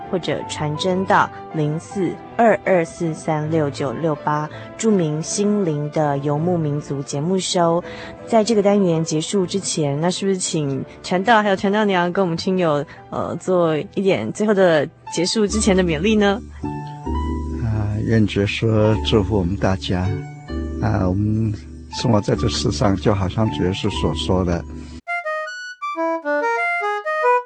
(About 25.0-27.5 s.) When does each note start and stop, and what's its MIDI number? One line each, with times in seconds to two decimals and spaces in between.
25.08 25.19 77
25.25 25.45 75
25.46 25.71 90
25.82 25.94 86
25.96 26.15 64
26.24 26.40 62
26.42 26.56 70
26.57 26.81 77
26.82 26.97 68
27.05 27.23 75
27.23 27.37 71